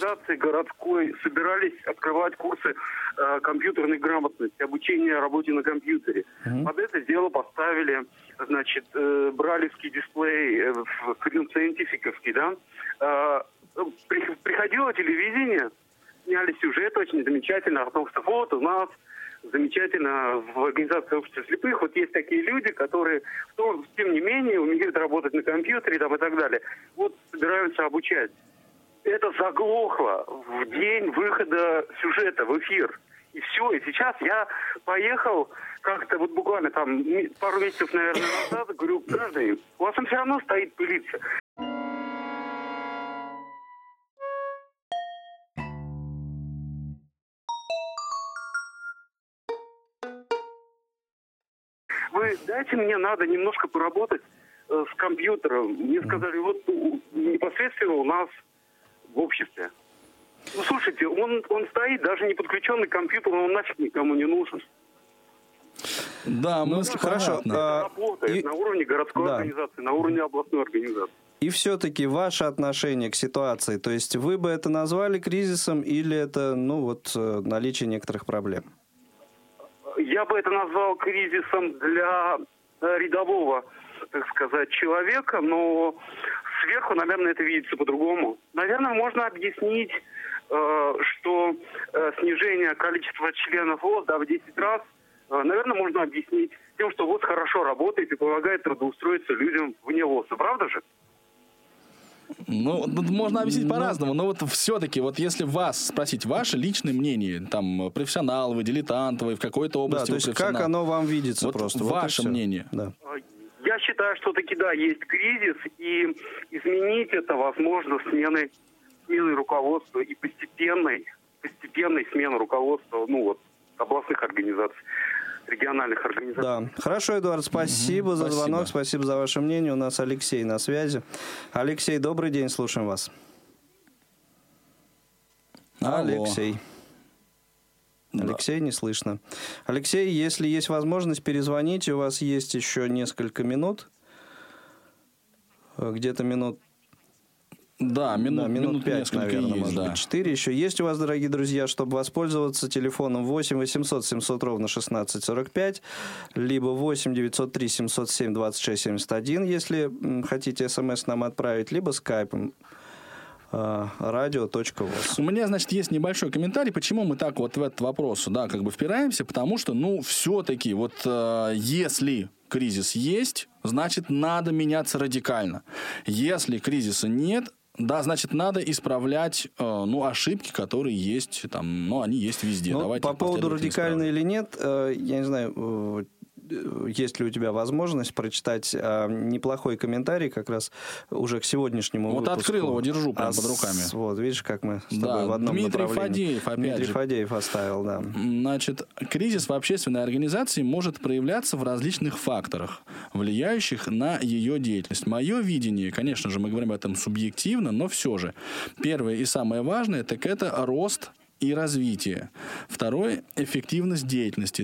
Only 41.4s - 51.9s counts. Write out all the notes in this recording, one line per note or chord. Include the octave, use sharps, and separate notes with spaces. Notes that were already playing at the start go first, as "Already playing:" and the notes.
D3 A#3 B3 C#4 D4 F5 B5 F7
C#5
F5
D2 A5 B5
A#5
E5
D6
C#6
F6
F6
A#4
B3
A#4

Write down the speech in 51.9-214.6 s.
Вы дайте мне, надо немножко поработать э, с компьютером. Мне сказали, вот непосредственно у нас в обществе. Ну, слушайте, он, он стоит, даже не подключенный к компьютеру, он нафиг никому не нужен. Да, мысль хорошо, понятна. а, Работает и- на уровне городской Да. организации, на уровне областной организации. И все-таки ваше отношение к ситуации, то есть вы бы это назвали кризисом или это, ну, вот, э, наличие некоторых проблем? Я бы это назвал кризисом для э, рядового, так сказать, человека, но сверху, наверное, это видится по-другому. Наверное, можно объяснить, что э, снижение количества членов ВОЗ да, в 10 раз, э, наверное, можно объяснить тем, что ВОЗ хорошо работает и помогает трудоустроиться людям вне ВОЗа. Правда же? Ну, тут можно объяснить по-разному, но вот все-таки, вот если вас спросить ваше личное мнение, там, профессионал вы, дилетант вы, в какой-то Да, области то вы есть как оно вам видится Вот просто? Вот ваше всё. мнение. Да. Я считаю, что таки да, есть кризис, и изменить это возможно сменой, сменой руководства и постепенной, постепенной сменой руководства, ну вот, областных организаций, региональных организаций. Да. Хорошо, Эдуард, спасибо за спасибо. звонок, спасибо за ваше мнение. У нас Алексей на связи. Алексей, добрый день, слушаем вас. Алло. Алексей. Да. Алексей, не слышно. Алексей, если есть возможность, перезвоните. У вас есть еще несколько минут. Э, Где-то минут Да, минут, да, минут, минут 5, несколько наверное, есть, может да. быть, 4 еще. Есть у вас, дорогие друзья, чтобы воспользоваться телефоном 8 800 700 ровно 16 45, либо 8 903 707 26 71, если хотите смс нам отправить, либо скайпом э, радио.воз. У меня, значит, есть небольшой комментарий, почему мы так вот в этот вопрос, да, как бы впираемся, потому что, ну, все-таки, вот э, если кризис есть, значит, надо меняться радикально. Если кризиса нет, да, значит, надо исправлять, э, ну, ошибки, которые есть, там, ну, они есть везде. Ну, Давайте по поводу радикально или нет, э, я не знаю, э, есть ли у тебя возможность прочитать э, неплохой комментарий как раз уже к сегодняшнему Вот выпуску. открыл его, держу прям А под с- руками. Вот, видишь, как мы с Да, тобой в одном Дмитрий направлении. Фадеев, опять Дмитрий же. Фадеев оставил, да. Значит, кризис в общественной организации может проявляться в различных факторах, влияющих на ее деятельность. Мое видение, конечно же, мы говорим об этом субъективно, но все же. Первое и самое важное, так это рост и развитие. Второе– эффективность деятельности.